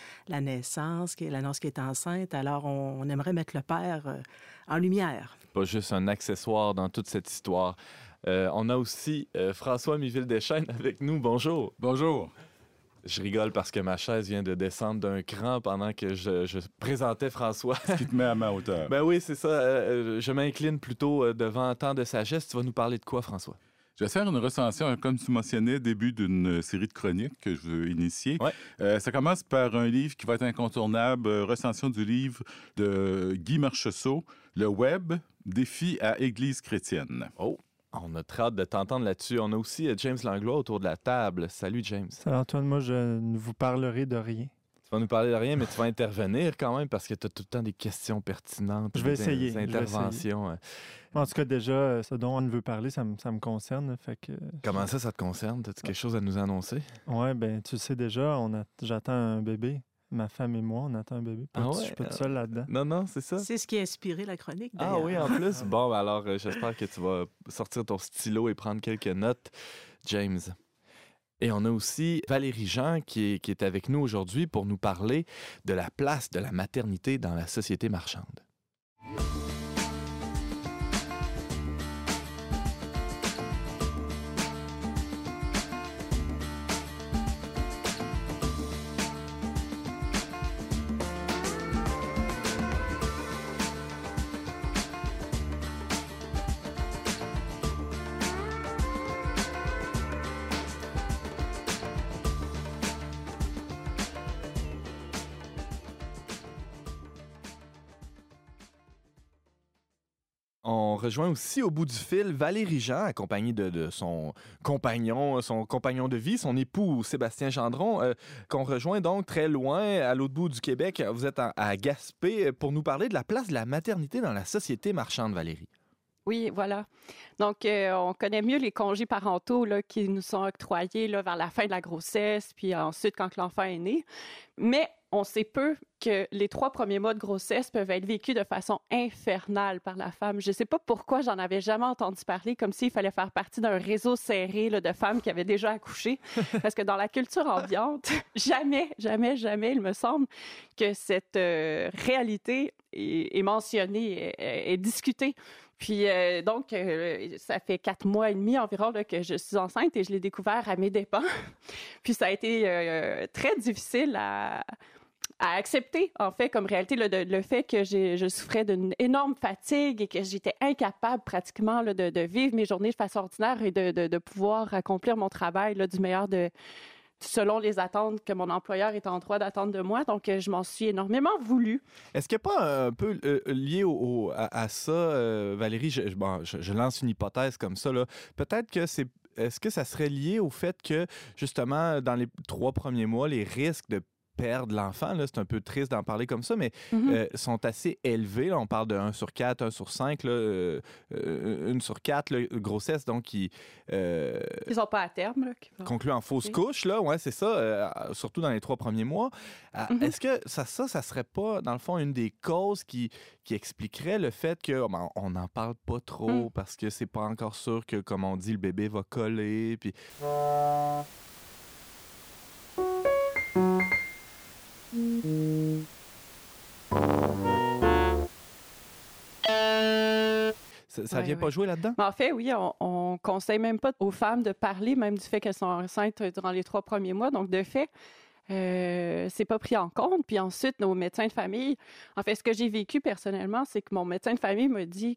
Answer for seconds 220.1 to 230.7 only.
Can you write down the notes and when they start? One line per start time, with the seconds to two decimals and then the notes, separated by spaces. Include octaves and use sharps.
220.20 D3
222.78 F#4
223.05 C#5
223.36 C7
223.55 F#3
223.80 C7
223.92 C7
224.93 A#3
225.24 D#3
226.91 D2 G2 B5
227.44 B2 A#4
227.82 D2 F#3 F4 A4
229.45 A4 E5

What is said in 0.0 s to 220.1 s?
la naissance, qui l'annonce qu'elle est enceinte. Alors, on, aimerait mettre le père en lumière. Pas juste un accessoire dans toute cette histoire. Euh, on a aussi euh, François Miville-Deschênes avec nous. Bonjour. Bonjour. Je rigole parce que ma chaise vient de descendre d'un cran pendant que je, présentais François. Ce qui te met à ma hauteur. ben oui, c'est ça. Euh, je m'incline plutôt devant tant de sagesse. Tu vas nous parler de quoi, François? Je vais faire une recension, comme tu mentionnais, début d'une série de chroniques que je veux initier. ça commence par un livre qui va être incontournable, recension du livre de Guy Marchessault, Le Web, défi à Église chrétienne. Oh! On a très hâte de t'entendre là-dessus. On a aussi euh, James Langlois autour de la table. Salut, James. Salut, Antoine. Moi, je ne vous parlerai de rien. Tu vas nous parler de rien, mais tu vas intervenir quand même parce que tu as tout le temps des questions pertinentes. Je vais essayer. Des interventions. Euh. En tout cas, déjà, euh, ce dont on veut parler, ça, me, ça me concerne. Fait que, Comment ça, ça te concerne? As-tu quelque chose à nous annoncer? Oui, ben tu sais déjà, on j'attends un bébé ma femme et moi, on attend un bébé. Ah je suis pas tout seul là-dedans. Non, non, c'est ça. C'est ce qui a inspiré la chronique. Ah oui, en plus. bon, ben alors, euh, j'espère que tu vas sortir ton stylo et prendre quelques notes, James. Et on a aussi Valérie Jean qui est, qui est avec nous aujourd'hui pour nous parler de la place de la maternité dans la société marchande. Rejoint aussi au bout du fil Valérie Jean, accompagnée de, son compagnon, son compagnon de vie, son époux Sébastien Gendron, euh, qu'on rejoint donc très loin, à l'autre bout du Québec. Vous êtes à Gaspé pour nous parler de la place de la maternité dans la société marchande, Valérie. Oui, voilà. Donc, euh, on connaît mieux les congés parentaux là, qui nous sont octroyés là, vers la fin de la grossesse, puis ensuite quand l'enfant est né. Mais on sait peu que les trois premiers mois de grossesse peuvent être vécus de façon infernale par la femme. Je ne sais pas pourquoi j'en avais jamais entendu parler, comme s'il fallait faire partie d'un réseau serré là, de femmes qui avaient déjà accouché. Parce que dans la culture ambiante, jamais, jamais, jamais, il me semble que cette euh, réalité est, mentionnée, est, discutée. Puis euh, donc, euh, ça fait quatre mois et demi environ là, que je suis enceinte et je l'ai découvert à mes dépens. Puis ça a été très difficile à à accepter en fait comme réalité le, fait que je souffrais d'une énorme fatigue et que j'étais incapable pratiquement de, de, vivre mes journées de façon ordinaire et de, de, de pouvoir accomplir mon travail là, du meilleur de selon les attentes que mon employeur est en droit d'attendre de moi. Donc, je m'en suis énormément voulu. Est-ce qu'il n'y a pas un peu euh, lié au, à, ça, euh, Valérie, je, bon, je, lance une hypothèse comme ça, peut-être que c'est est-ce que ça serait lié au fait que, justement, dans les trois premiers mois, les risques de perdent l'enfant. C'est un peu triste d'en parler comme ça, mais mm-hmm. sont assez élevés. on parle de 1 sur 4, 1 sur 5, là, 1 sur 4 grossesse, donc qui... Ils sont pas à terme. Là, conclut en fausse couche, là, ouais, c'est ça, surtout dans les trois premiers mois. Mm-hmm. Est-ce que ça, ça, ça serait pas, dans le fond, une des causes qui, qui expliquerait le fait que oh, ben, on n'en parle pas trop mm. parce que c'est pas encore sûr que, comme on dit, le bébé va coller, puis